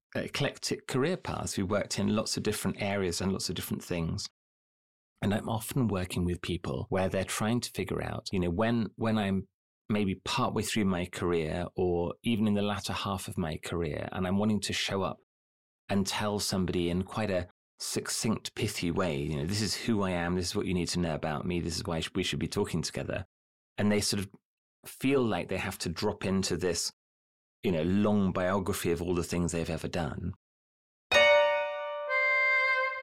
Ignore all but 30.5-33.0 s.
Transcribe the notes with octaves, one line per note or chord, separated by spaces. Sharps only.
D5 F#5 A#5 D#7
C5